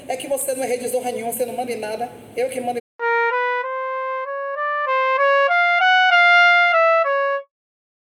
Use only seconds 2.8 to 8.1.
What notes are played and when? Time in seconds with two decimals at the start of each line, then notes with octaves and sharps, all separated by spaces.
3.01 A#4
3.32 B4
3.64 C5
4.26 C#5
4.56 D5
4.87 C5
5.18 C#5
5.49 F5
5.81 F#5
6.11 F5
6.73 E5
7.05 C#5